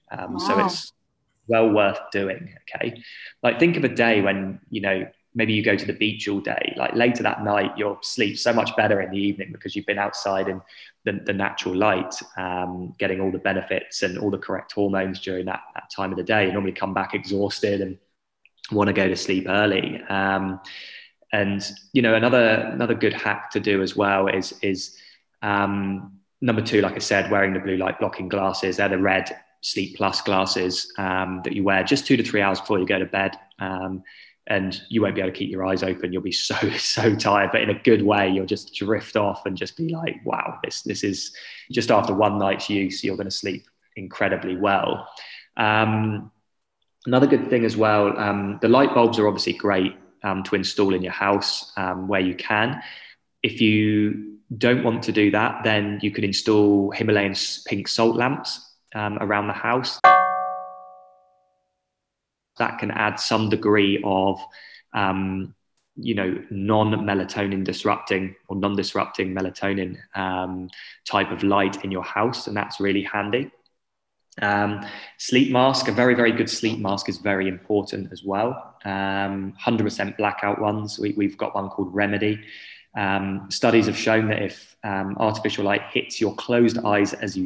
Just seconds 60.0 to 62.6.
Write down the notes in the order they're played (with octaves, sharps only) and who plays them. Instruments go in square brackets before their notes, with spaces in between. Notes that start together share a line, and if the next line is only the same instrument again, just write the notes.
[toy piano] C#5 D#5 F#5 C#6 D6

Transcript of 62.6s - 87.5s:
That can add some degree of, um, you know, non-melatonin disrupting or non-disrupting melatonin um, type of light in your house, and that's really handy. Um, sleep mask, a very, very good sleep mask is very important as well. 100% um, blackout ones. We, have got one called Remedy. Um, studies have shown that if um, artificial light hits your closed eyes as you